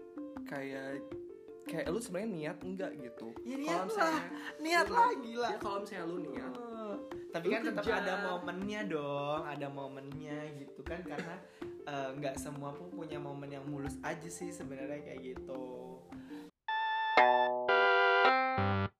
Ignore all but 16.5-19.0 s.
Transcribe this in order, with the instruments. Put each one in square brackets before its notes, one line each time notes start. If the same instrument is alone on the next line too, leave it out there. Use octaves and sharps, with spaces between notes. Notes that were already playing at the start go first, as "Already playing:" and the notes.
[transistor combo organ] A5
[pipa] B2
[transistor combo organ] G4 B4 F5
[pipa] C4
[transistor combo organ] G2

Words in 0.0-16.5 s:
kayak kayak lu sebenarnya niat enggak gitu? Ya, Kalau niat lah. misalnya- Niat lu- lah, gila. ya kalau misalnya lu niat. Oh, tapi Lu kan tetap ada momennya dong ada momennya gitu kan? Karena eh, nggak semua pun punya momen yang mulus aja sih sebenarnya kayak gitu